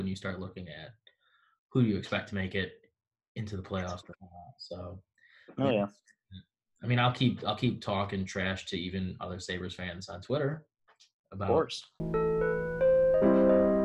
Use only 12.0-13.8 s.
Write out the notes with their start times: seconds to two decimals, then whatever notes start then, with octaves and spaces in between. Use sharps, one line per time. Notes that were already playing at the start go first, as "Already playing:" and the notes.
Already playing: E3 A3 D#4 F#4
12.14 A4
12.41 B4
12.81 C5
13.14 D#5
13.22 G3 C4 E4 C5
13.49 D#5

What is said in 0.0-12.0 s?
when you start looking at who you expect to make it into the playoffs. So, Oh yeah. I mean, I'll keep I'll keep talking trash to even other Sabres fans on Twitter Of about course.